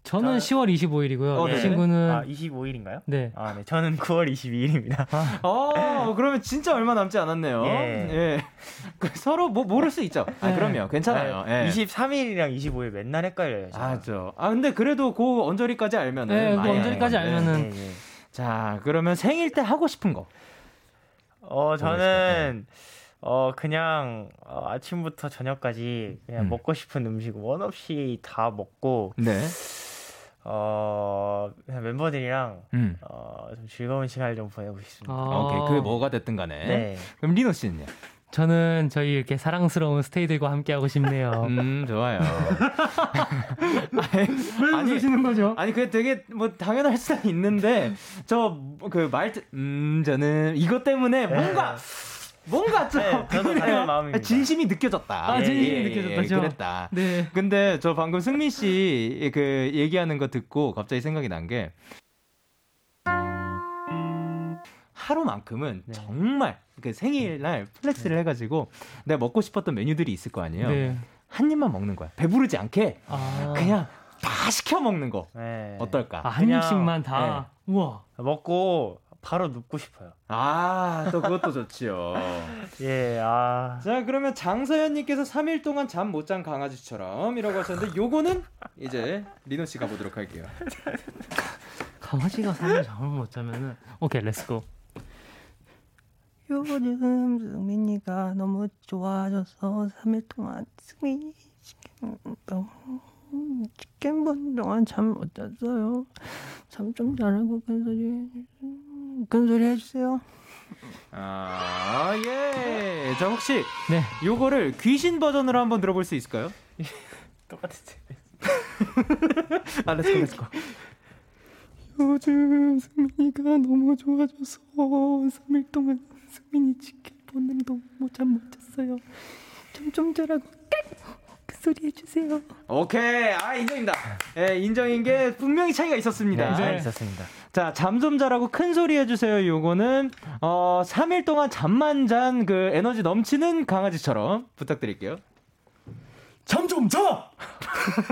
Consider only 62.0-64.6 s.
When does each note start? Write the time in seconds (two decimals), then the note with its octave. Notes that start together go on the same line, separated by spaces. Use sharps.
63.06 F#2 D4 F4
63.87 E3 D4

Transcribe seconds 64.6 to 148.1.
하루만큼은 네. 정말 그 생일날 flex를 네. 해가지고 내가 먹고 싶었던 메뉴들이 있을 거 아니에요. 네. 한 입만 먹는 거야. 배부르지 않게 아. 그냥 다 시켜 먹는 거 네. 어떨까? 아, 한 입씩만 다. 네. 우와. 먹고 바로 눕고 싶어요. 아, 또 그것도 좋지요. 예, 아. 자, 그러면 장서연님께서 3일 동안 잠 못 잔 강아지처럼 이라고 하셨는데, 요거는 이제 리노 씨 가보도록 할게요. 강아지가 3일 잠을 못 자면은, 오케이, let's go. 요즘 승민이가 너무 좋아져서 3일 동안 승민이 너무 치킨 본 동안 잠 못 잤어요. 잠 좀 자라고 큰소리, 큰 소리 해주세요. 아, 예. 자, 혹시, 네. 요거를 귀신 버전으로 한번 들어볼 수 있을까요? 똑같은데. 아, let's go, let's go. 요즘 승민이가 너무 좋아져서 3일 동안 승민이 치킨 보는 동안 잠못 잤어요. 잠좀 자라고 소리 해 주세요. 오케이. 아, 인정입니다. 예, 인정인 게 분명히 차이가 있었습니다. 네, 네. 있었습니다. 자, 잠 좀 자라고 큰 소리 해 주세요. 요거는, 어, 3일 동안 잠만 잔 그 에너지 넘치는 강아지처럼 부탁드릴게요. 잠 좀 자!